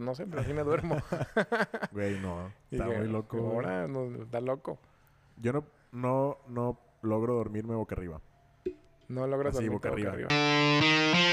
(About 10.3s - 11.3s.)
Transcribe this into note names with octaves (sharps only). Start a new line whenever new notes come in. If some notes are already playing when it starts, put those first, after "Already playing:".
Already playing: D3
D#3
F3